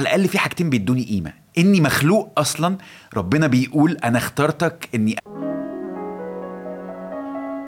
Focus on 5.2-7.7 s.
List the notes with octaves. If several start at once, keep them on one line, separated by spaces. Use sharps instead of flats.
E3 G#3
C#4
D#4
E4
F#4
G#3
F#3
G#4
B4
B4
C#5
D#5
E5
C#4 D#5
E5